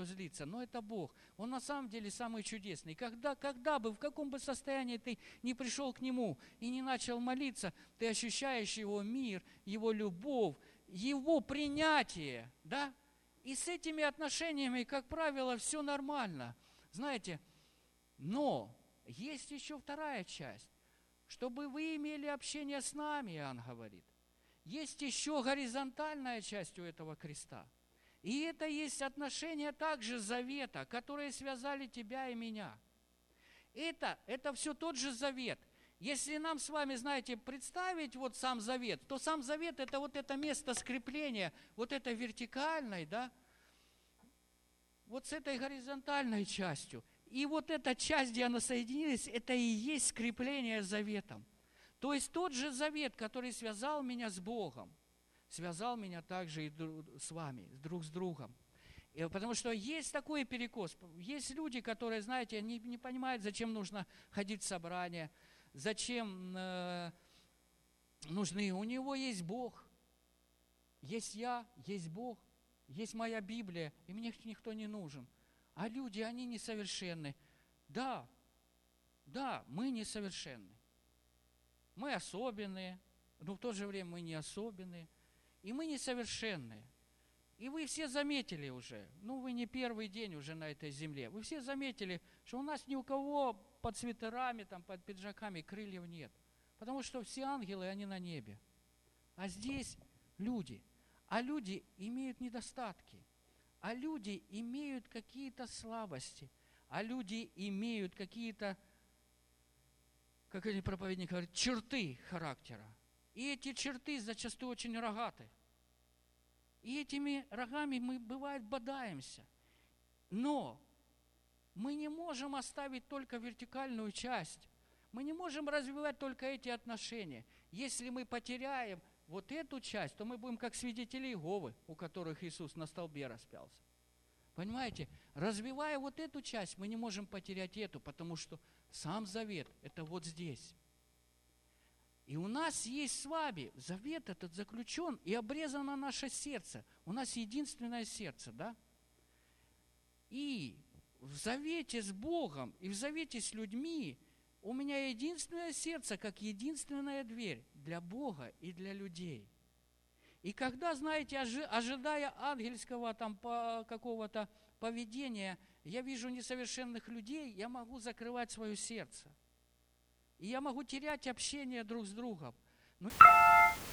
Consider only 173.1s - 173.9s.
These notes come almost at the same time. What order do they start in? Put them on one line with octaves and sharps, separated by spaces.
E6 F5 A5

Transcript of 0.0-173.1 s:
злиться, но это Бог. Он на самом деле самый чудесный. Когда, когда бы, в каком бы состоянии ты не пришел к Нему и не начал молиться, ты ощущаешь Его мир, Его любовь, Его принятие, да? И с этими отношениями, как правило, все нормально. Знаете, но есть еще вторая часть чтобы вы имели общение с нами, Иоанн говорит. Есть еще горизонтальная часть у этого креста. И это есть отношение также завета, которые связали тебя и меня. Это, это все тот же завет. Если нам с вами, знаете, представить вот сам завет, то сам завет– это вот это место скрепления, вот это вертикальной, да, вот с этой горизонтальной частью– и вот эта часть, где она соединилась, это и есть скрепление заветом. То есть тот же завет, который связал меня с Богом, связал меня также и с вами, друг с другом. И потому что есть такой перекос. Есть люди, которые, знаете, не, не понимают, зачем нужно ходить в собрание, зачем э, нужны. У него есть Бог, есть я, есть Бог, есть моя Библия, и мне никто не нужен– а люди, они несовершенны. Да, да, мы несовершенны. Мы особенные, но в то же время мы не особенные. И мы несовершенные. И вы все заметили уже, ну вы не первый день уже на этой земле, вы все заметили, что у нас ни у кого под свитерами, там, под пиджаками крыльев нет. Потому что все ангелы, они на небе. А здесь люди. А люди имеют недостатки а люди имеют какие-то слабости, а люди имеют какие-то, как один проповедник говорит, черты характера. И эти черты зачастую очень рогаты. И этими рогами мы, бывает, бодаемся. Но мы не можем оставить только вертикальную часть. Мы не можем развивать только эти отношения. Если мы потеряем вот эту часть, то мы будем как свидетели Иеговы, у которых Иисус на столбе распялся. Понимаете? Развивая вот эту часть, мы не можем потерять эту, потому что сам завет– это вот здесь. И у нас есть с вами завет этот заключен и обрезано наше сердце. У нас единственное сердце, да? И в завете с Богом и в завете с людьми у меня единственное сердце, как единственная дверь для Бога и для людей. И когда, знаете, ожидая ангельского там какого-то поведения, я вижу несовершенных людей, я могу закрывать свое сердце– и я могу терять общение друг с другом. Но